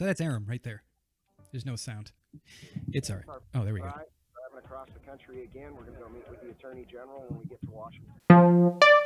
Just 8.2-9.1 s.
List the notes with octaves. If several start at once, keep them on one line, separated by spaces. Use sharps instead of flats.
F3
D5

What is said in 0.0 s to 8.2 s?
that's Aram right there. There's no sound. It's all right. Oh, there we go. Across the country again. We're going to go meet with the Attorney General when we get to Washington,